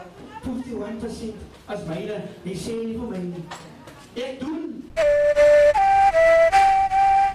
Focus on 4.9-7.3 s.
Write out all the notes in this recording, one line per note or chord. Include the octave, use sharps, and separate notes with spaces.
E5
D5
D5
A5
G5
E5
G5
G5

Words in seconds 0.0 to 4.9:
51% as myne, hy sê nie vir my nie. Ek doen